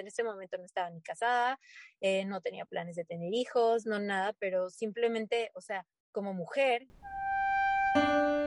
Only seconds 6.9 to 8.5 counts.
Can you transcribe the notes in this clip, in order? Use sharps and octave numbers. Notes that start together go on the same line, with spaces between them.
G5
D4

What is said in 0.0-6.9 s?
En ese momento no estaba ni casada, eh, no tenía planes de tener hijos, no nada, pero simplemente, o sea, como mujer,